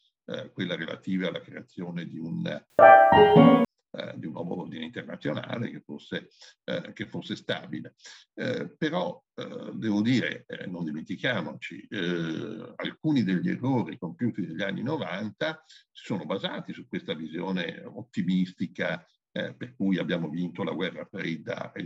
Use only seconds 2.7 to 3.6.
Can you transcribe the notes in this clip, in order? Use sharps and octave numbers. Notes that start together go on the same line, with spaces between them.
D5 E5 G5
G#4 G5 A#5
A#3 B3 C#4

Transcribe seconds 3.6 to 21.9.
eh, di un nuovo ordine internazionale che fosse, eh, che fosse stabile. Eh, però eh, devo dire, eh, non dimentichiamoci, alcuni degli errori compiuti negli anni 90 sono basati su questa visione ottimistica eh, per cui abbiamo vinto la guerra fredda e